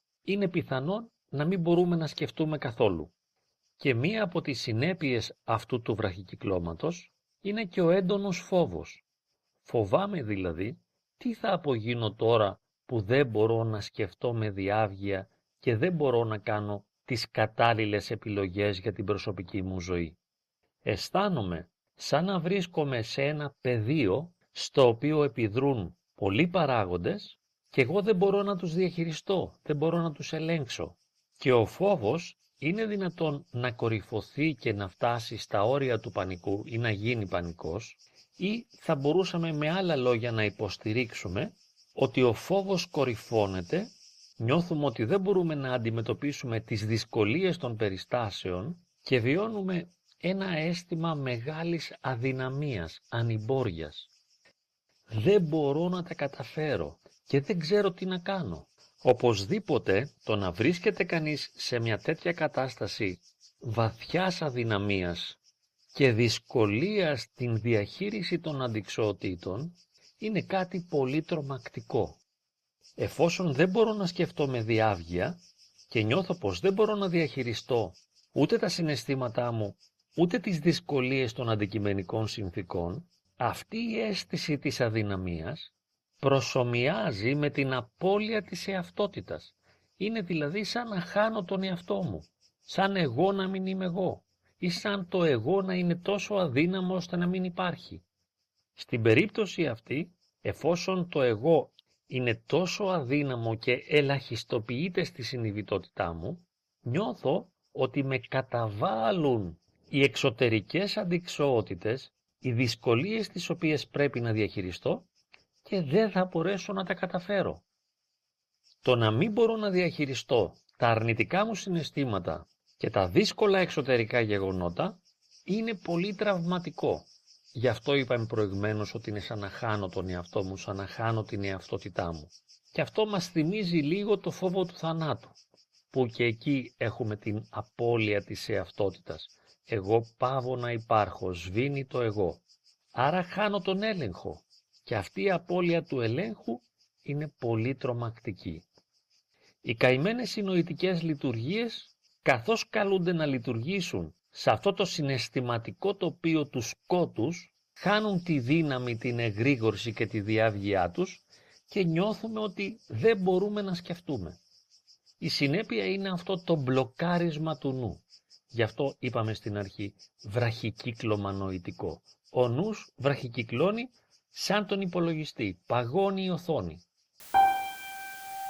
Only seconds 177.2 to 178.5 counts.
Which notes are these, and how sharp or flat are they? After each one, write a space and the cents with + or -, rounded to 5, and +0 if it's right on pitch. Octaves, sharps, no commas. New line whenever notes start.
G5 -15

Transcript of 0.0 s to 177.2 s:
είναι πιθανόν να μην μπορούμε να σκεφτούμε καθόλου. Και μία από τις συνέπειες αυτού του βραχικυκλώματος είναι και ο έντονος φόβος. Φοβάμαι δηλαδή τι θα απογίνω τώρα που δεν μπορώ να σκεφτώ με διάβγεια και δεν μπορώ να κάνω τις κατάλληλες επιλογές για την προσωπική μου ζωή. Αισθάνομαι σαν να βρίσκομαι σε ένα πεδίο στο οποίο επιδρούν πολλοί παράγοντες και εγώ δεν μπορώ να τους διαχειριστώ, δεν μπορώ να τους ελέγξω. Και ο φόβος είναι δυνατόν να κορυφωθεί και να φτάσει στα όρια του πανικού ή να γίνει πανικός ή θα μπορούσαμε με άλλα λόγια να υποστηρίξουμε ότι ο φόβος κορυφώνεται, νιώθουμε ότι δεν μπορούμε να αντιμετωπίσουμε τις δυσκολίες των περιστάσεων και βιώνουμε ένα αίσθημα μεγάλης αδυναμίας, ανυμπόριας. Δεν μπορώ να τα καταφέρω και δεν ξέρω τι να κάνω. Οπωσδήποτε το να βρίσκεται κανείς σε μια τέτοια κατάσταση βαθιάς αδυναμίας και δυσκολίας στην διαχείριση των αντικσοοτήτων είναι κάτι πολύ τρομακτικό. Εφόσον δεν μπορώ να σκεφτώ με διάβγεια και νιώθω πως δεν μπορώ να διαχειριστώ ούτε τα συναισθήματά μου, ούτε τις δυσκολίες των αντικειμενικών συνθήκων, αυτή η αίσθηση της αδυναμίας προσωμιάζει με την απώλεια της εαυτότητας. Είναι δηλαδή σαν να χάνω τον εαυτό μου, σαν εγώ να μην είμαι εγώ ή σαν το εγώ να είναι τόσο αδύναμο ώστε να μην υπάρχει. Στην περίπτωση αυτή, εφόσον το εγώ είναι τόσο αδύναμο και ελαχιστοποιείται στη συνειδητότητά μου, νιώθω ότι με καταβάλουν οι εξωτερικές αντικσοότητες, οι δυσκολίες τις οποίες πρέπει να διαχειριστώ και δεν θα μπορέσω να τα καταφέρω. Το να μην μπορώ να διαχειριστώ τα αρνητικά μου συναισθήματα και τα δύσκολα εξωτερικά γεγονότα είναι πολύ τραυματικό. Γι' αυτό είπαμε προηγουμένως ότι είναι σαν να χάνω τον εαυτό μου, σαν να χάνω την εαυτότητά μου. Και αυτό μας θυμίζει λίγο το φόβο του θανάτου, που και εκεί έχουμε την απώλεια της εαυτότητας. Εγώ πάβω να υπάρχω, σβήνει το εγώ. Άρα χάνω τον έλεγχο. Και αυτή η απώλεια του ελέγχου είναι πολύ τρομακτική. Οι καημένες συνοητικές λειτουργίες καθώς καλούνται να λειτουργήσουν σε αυτό το συναισθηματικό τοπίο τους σκότους, χάνουν τη δύναμη, την εγρήγορση και τη διάβγειά τους και νιώθουμε ότι δεν μπορούμε να σκεφτούμε. Η συνέπεια είναι αυτό το μπλοκάρισμα του νου. Γι' αυτό είπαμε στην αρχή βραχικύκλωμα νοητικό. Ο νους βραχικυκλώνει σαν τον υπολογιστή, παγώνει η οθόνη.